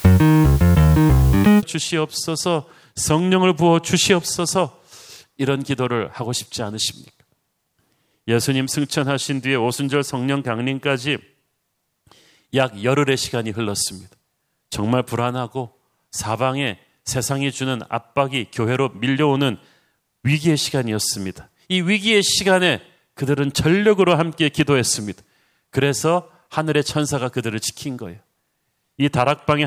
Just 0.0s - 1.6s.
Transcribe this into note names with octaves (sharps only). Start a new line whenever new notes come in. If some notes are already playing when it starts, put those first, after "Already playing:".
F#2
D#3
C#2
F2
D#2
D#3
C2
G2
G#3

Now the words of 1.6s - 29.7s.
주시옵소서 성령을 부어 주시옵소서 이런 기도를 하고 싶지 않으십니까? 예수님 승천하신 뒤에 오순절 성령 강림까지 약 열흘의 시간이 흘렀습니다. 정말 불안하고 사방에 세상이 주는 압박이 교회로 밀려오는 위기의 시간이었습니다. 이 위기의 시간에 그들은 전력으로 함께 기도했습니다. 그래서 하늘의 천사가 그들을 지킨 거예요. 이 다락방의